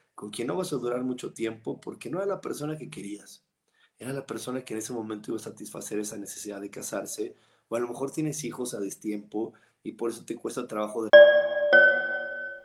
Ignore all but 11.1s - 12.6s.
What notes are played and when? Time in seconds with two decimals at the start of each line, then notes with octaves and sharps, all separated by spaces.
11.13 D5
11.73 C#5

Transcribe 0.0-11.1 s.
con quien no vas a durar mucho tiempo porque no era la persona que querías. Era la persona que en ese momento iba a satisfacer esa necesidad de casarse. O a lo mejor tienes hijos a destiempo y por eso te cuesta trabajo de